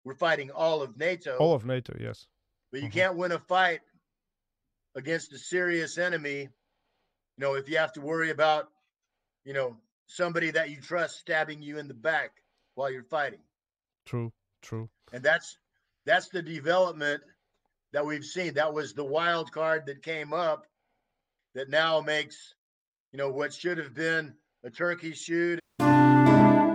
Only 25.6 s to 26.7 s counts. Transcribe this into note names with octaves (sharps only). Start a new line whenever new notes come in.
C3 D4 F4
G#3 E4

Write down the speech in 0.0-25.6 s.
we're fighting all of NATO. All of NATO, yes. But you mm-hmm. can't win a fight against a serious enemy, you know, if you have to worry about, you know, somebody that you trust stabbing you in the back while you're fighting. True, true. And that's that's the development that we've seen. That was the wild card that came up that now makes, you know, what should have been a turkey shoot